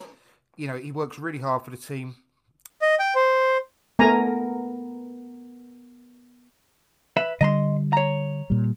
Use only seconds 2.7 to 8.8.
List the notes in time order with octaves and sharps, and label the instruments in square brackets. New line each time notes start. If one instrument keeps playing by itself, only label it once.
[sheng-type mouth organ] D#5
G5
C5
[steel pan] A3 G#5 A#5 [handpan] B3 A#4
[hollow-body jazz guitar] B4 E5 B5
[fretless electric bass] D3 G3 [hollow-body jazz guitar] D#5 A#5 C6
[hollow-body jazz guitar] C#5 A#5
[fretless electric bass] A#2 G3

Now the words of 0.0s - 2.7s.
you know he works really hard for the team.